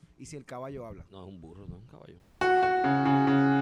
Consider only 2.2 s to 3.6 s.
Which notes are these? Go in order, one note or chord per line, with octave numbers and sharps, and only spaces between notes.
F#4
F#4
C#3
C#3
C#3